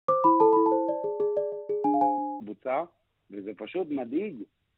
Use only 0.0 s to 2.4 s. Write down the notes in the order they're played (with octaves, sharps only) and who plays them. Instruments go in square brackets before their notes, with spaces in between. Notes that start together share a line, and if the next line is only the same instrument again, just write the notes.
[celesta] C5 D6
E4 B5
A4 A5
E4 B5
A5
C5
D5
G#4
G#4
D5
D5
G#4
D4 G#5
F5
C5 G#5
D4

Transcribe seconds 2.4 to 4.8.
בוצע, וזה פשוט מדאיג.